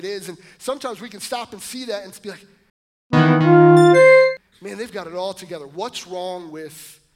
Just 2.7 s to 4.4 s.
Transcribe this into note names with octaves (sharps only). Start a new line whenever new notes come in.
D#3 E3 B3
B3
D#3 F4
A6
C5 C7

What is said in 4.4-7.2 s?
man, they've got it all together. What's wrong with